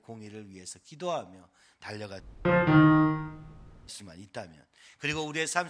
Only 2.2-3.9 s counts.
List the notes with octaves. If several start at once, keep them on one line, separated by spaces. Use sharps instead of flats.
F3
D#3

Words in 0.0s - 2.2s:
공의를 위해서 기도하며 달려갈